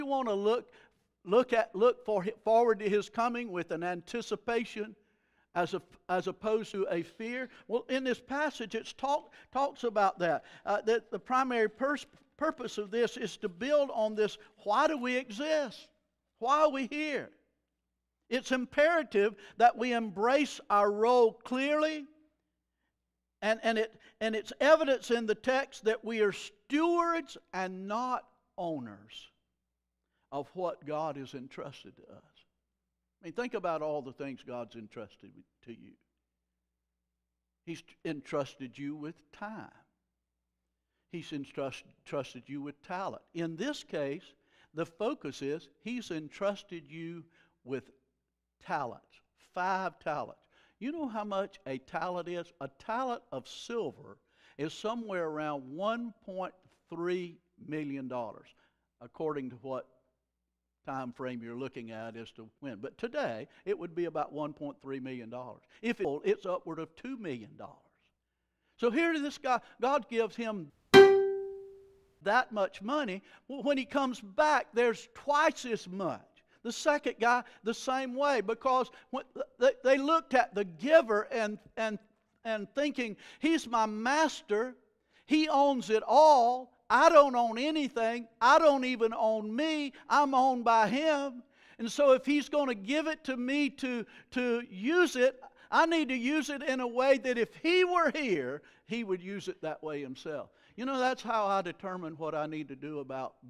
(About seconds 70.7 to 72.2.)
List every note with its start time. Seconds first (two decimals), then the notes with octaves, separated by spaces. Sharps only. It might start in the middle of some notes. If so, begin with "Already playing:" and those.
70.94 G4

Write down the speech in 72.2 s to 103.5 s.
that much money. When he comes back, there's twice as much. The second guy, the same way, because they looked at the giver and, and, and thinking, he's my master, he owns it all. I don't own anything. I don't even own me. I'm owned by him. And so if he's going to give it to me to, to use it, I need to use it in a way that if he were here, he would use it that way himself. You know, that's how I determine what I need to do about